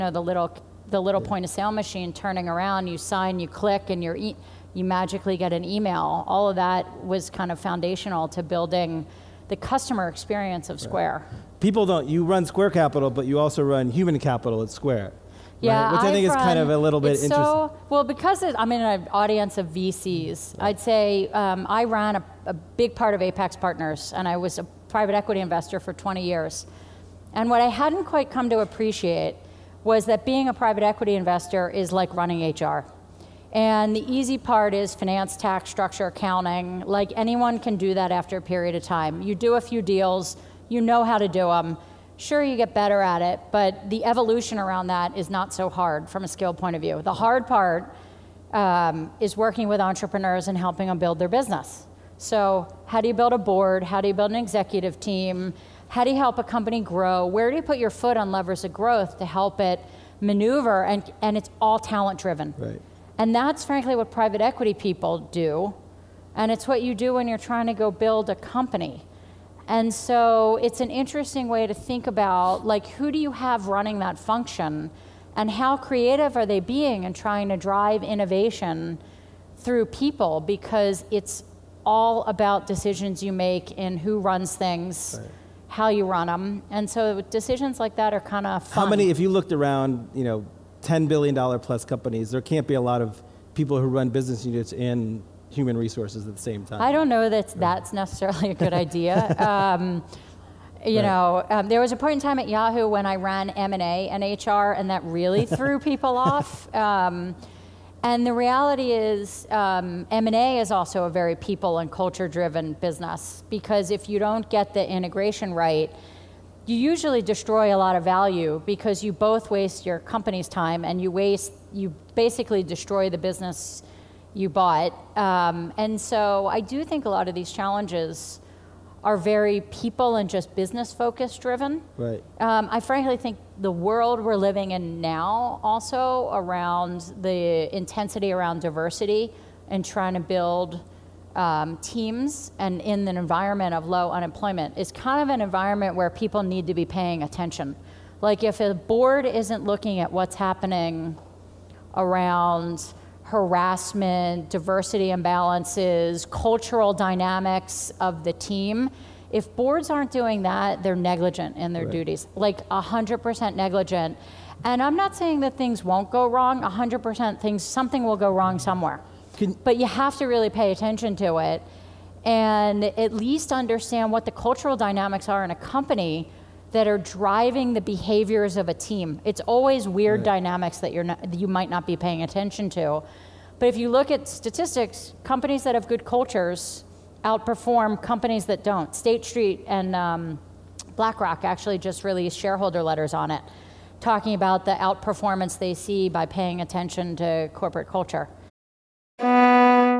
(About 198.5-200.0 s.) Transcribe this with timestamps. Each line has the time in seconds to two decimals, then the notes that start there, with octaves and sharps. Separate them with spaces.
199.23 B3